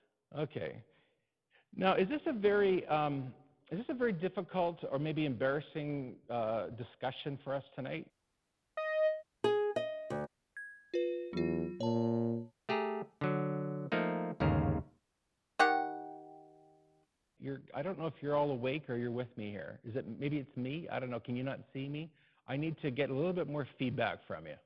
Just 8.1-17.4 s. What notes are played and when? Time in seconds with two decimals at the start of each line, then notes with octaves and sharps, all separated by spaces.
8.77 D#5
9.44 G#4
9.76 D#5
10.10 D2
10.57 G#6
10.94 F4 B4
11.33 E2 F#3 F4
11.80 A#2 C#5 A5
12.69 A3 G4 G#4 A#5
13.21 D3 F#3
13.92 F3 A3 A#3 D#4
14.40 G1 D#2 G#2 C#3 A#4
15.59 D#3 G4 F#5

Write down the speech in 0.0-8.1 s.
Okay. Now, is this a very um, is this a very difficult or maybe embarrassing uh, discussion for us tonight?